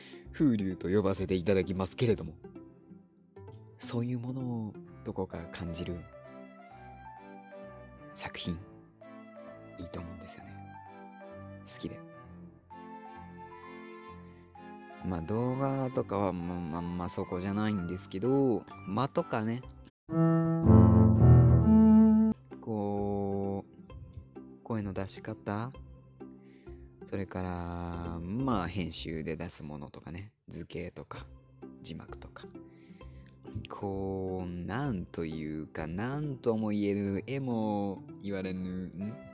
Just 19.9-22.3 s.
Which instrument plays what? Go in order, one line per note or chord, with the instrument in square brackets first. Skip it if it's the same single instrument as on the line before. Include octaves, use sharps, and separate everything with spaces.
[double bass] E3
F2 A2
E2 B2
A3